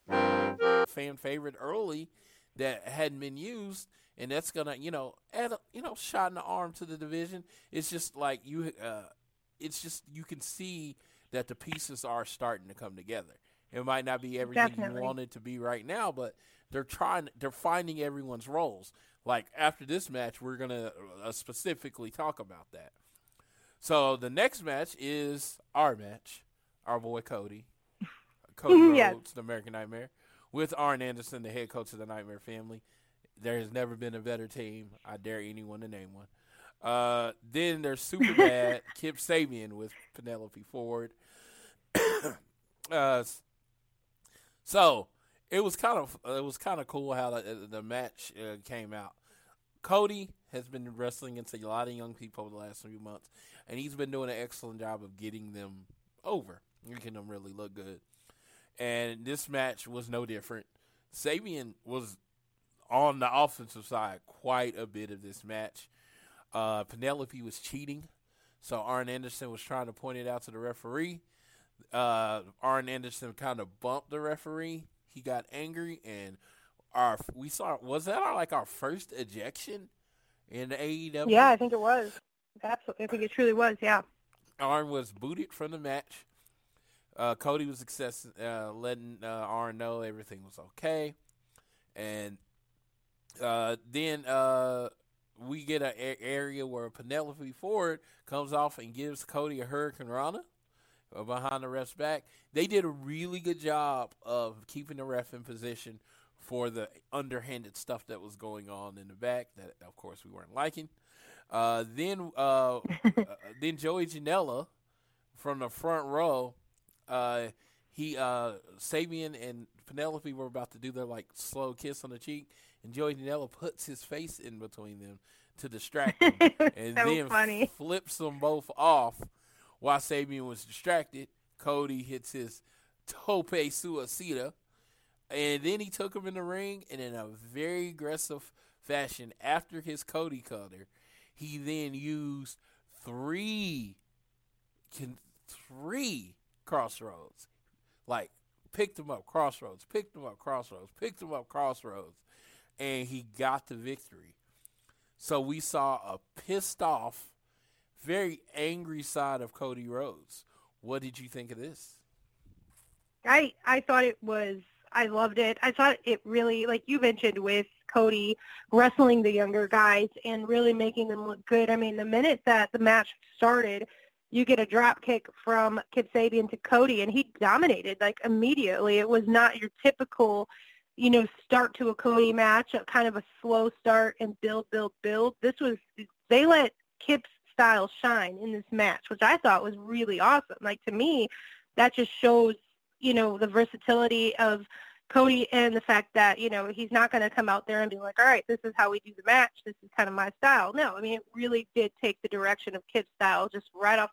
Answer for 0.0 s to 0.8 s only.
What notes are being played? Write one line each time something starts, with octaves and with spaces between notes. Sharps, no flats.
G2 F3 C4 G4 A#4
F3 C4 G4 A#4